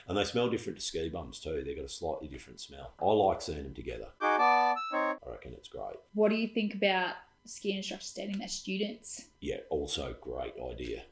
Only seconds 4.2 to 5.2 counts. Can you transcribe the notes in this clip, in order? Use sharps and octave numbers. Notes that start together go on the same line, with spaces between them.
D#4 F#4 G#4 D6 G6
B3 D5 A5 D6
E6
C4 D#4 C#5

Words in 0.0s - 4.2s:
And they smell different to ski bums too. They've got a slightly different smell. I like seeing them together.